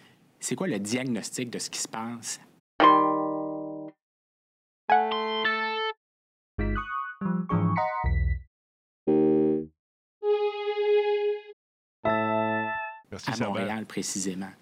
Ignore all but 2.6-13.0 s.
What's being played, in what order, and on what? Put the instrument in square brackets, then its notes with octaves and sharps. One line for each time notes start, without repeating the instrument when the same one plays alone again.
[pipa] D#3 G3 C6
[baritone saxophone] A3 [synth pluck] F#5 G#5
[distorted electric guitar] C6
[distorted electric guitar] A4 [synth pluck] A6
[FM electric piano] G1 G#3 D#4 F4 B6
C#6 D#6 F#6
F3 G3
G#2 E3 F3 D4 G#4 C#6
D#5 F#5 A#5 C6 B6 C#7
B1 E2 B6
[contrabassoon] D#2
[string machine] G#4
[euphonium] A2 [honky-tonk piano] E5 [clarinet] A5 [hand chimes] E6 A6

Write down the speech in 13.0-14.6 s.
à Montréal précisément?